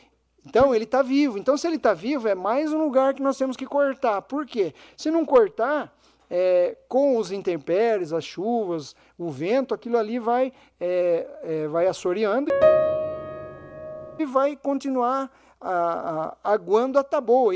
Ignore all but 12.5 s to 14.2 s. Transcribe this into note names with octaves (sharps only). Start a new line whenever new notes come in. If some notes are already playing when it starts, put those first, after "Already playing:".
Already playing: C#5
D#5